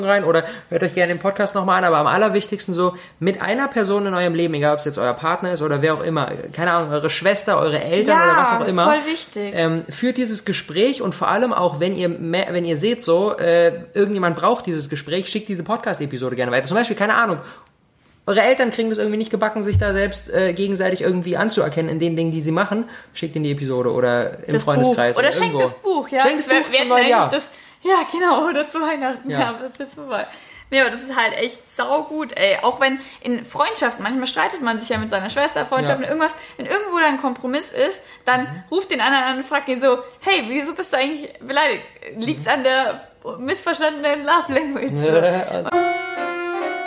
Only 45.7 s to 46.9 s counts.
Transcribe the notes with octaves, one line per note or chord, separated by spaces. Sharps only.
F4 F#4
C4 D4 F4
G4
C#4 D#4 F#4